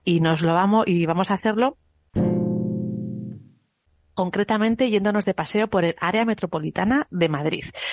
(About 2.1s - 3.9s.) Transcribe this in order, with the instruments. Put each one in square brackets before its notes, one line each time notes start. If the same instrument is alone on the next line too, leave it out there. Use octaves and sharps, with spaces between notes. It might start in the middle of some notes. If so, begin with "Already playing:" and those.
[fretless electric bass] G#2 B2 D3 F3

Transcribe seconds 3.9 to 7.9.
concretamente yéndonos de paseo por el área metropolitana de Madrid.